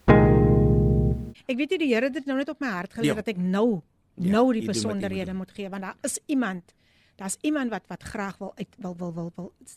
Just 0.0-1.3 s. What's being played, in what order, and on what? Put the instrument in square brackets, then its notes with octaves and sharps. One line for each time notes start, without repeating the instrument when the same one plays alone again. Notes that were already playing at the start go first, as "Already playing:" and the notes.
[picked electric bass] C2 A#2 D#3 G#3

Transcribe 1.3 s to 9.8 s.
Ek weet nie die Here het dit nou net op my hart gelê ja. dat ek nou ja, nou die besonderhede moet gee want daar is iemand daar's iemand wat wat graag wil uit wil wil wil, wil